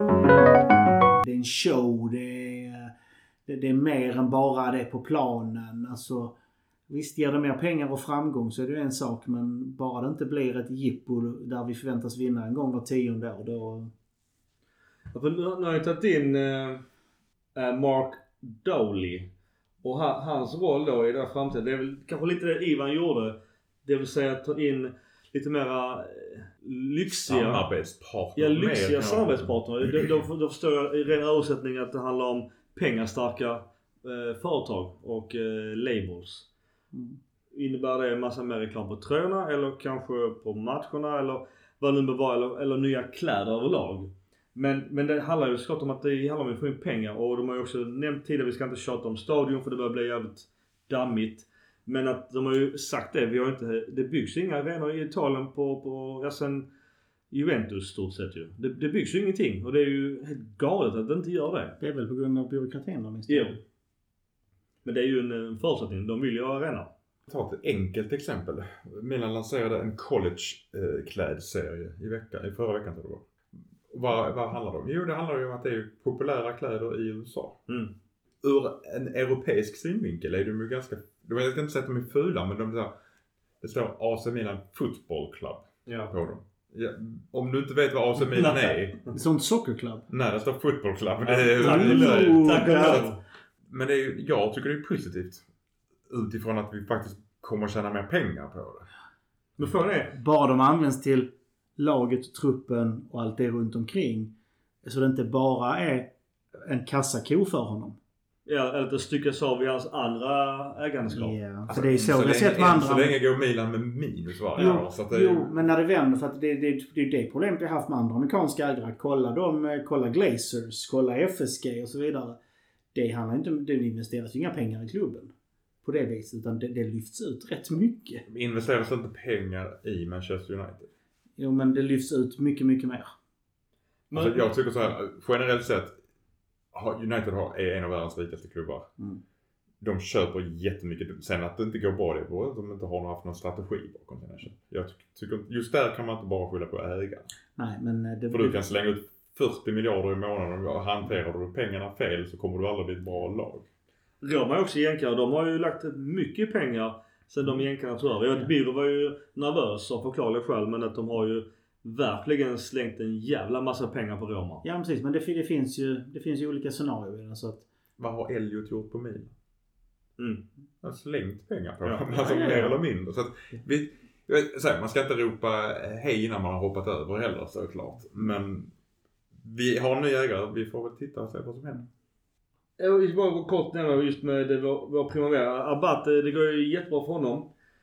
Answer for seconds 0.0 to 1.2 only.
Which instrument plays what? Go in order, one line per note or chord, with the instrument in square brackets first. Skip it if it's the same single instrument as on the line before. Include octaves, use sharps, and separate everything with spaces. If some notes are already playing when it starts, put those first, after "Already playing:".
Already playing: [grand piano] G#3 [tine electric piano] C#5
[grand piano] F#2
C#3
[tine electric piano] B4
[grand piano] B3 [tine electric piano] C#5
[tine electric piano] D#5
[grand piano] C#4 [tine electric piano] F#5
[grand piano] G#2 [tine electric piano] F#5
[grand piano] F#3
[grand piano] B4 [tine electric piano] C#6